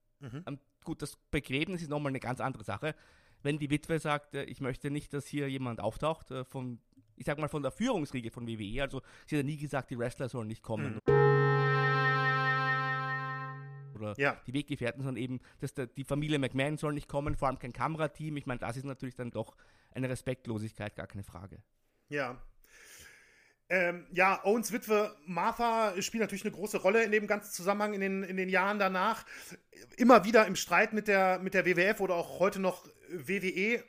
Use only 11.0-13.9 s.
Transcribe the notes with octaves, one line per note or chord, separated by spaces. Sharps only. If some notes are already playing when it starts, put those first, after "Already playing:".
C#3 C4 G#4 A#4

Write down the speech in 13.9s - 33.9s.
oder ja. die Weggefährten, sondern eben, dass der, die Familie McMahon soll nicht kommen, vor allem kein Kamerateam. Ich meine, das ist natürlich dann doch eine Respektlosigkeit, gar keine Frage. Ja, ähm, ja, Owens Witwe Martha spielt natürlich eine große Rolle in dem ganzen Zusammenhang in den, in den Jahren danach. Immer wieder im Streit mit der, mit der WWF oder auch heute noch WWE.